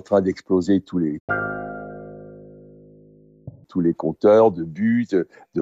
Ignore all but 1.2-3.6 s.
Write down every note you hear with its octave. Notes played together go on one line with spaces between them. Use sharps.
G#1 G4 F5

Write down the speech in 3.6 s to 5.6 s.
tous les compteurs de buts, de